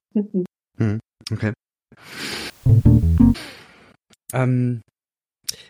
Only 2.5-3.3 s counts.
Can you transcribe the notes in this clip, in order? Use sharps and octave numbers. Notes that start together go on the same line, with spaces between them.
A2 C3
D#2 A#2 A3 D4
E2
F#1 A#3 C4